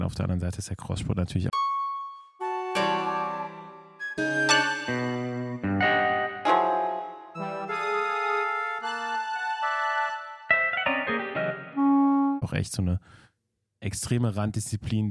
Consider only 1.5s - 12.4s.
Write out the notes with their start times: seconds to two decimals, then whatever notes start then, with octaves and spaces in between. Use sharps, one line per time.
1.53 C#6
2.41 F#4 A5
2.75 E3 G3 C4 C#5 D5
4.00 G#6
4.18 C#3 D#4 G#4 G6
4.49 D4 C#5 D5 A5 F#6
4.88 B2
5.64 G2
5.81 G4 D#5 F#5
6.45 F3 F#3 E4 G#4
7.35 E3 G3 E6
7.68 G#4 A4 F5 D#6
8.82 A#3 A5 F#6
9.35 F#5
9.62 D5 E5
10.51 C5 E5
10.73 F5 F#5
10.86 C4 C#4 D5 D#5 A#5
11.07 A#3 G#4 C5
11.19 G4
11.35 C#3 E3 F#3 D#5 F6
11.75 C#4